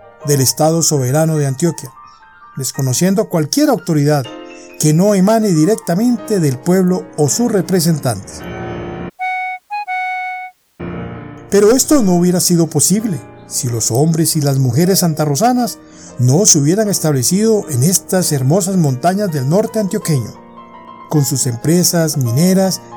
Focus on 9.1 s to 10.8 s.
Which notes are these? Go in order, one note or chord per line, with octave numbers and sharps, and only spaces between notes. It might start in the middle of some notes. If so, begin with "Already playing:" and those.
F#5
G#5
F#5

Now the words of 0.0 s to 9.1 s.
del Estado soberano de Antioquia, desconociendo cualquier autoridad que no emane directamente del pueblo o sus representantes.